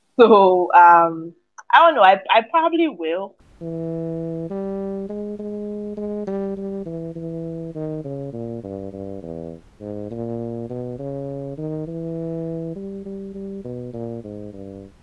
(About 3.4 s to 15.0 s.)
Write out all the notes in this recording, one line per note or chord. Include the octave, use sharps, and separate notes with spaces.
E3
G3
G#3
G#3
G#3
G3
G3
E3
E3
D#3
C#3
A#2
G2
G2
E2
G#2
A#2
B2
C#3
D#3
E3
G3
G3
G3
B2
A#2
G#2
G2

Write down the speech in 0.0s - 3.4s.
so um, I don't know. I I probably will.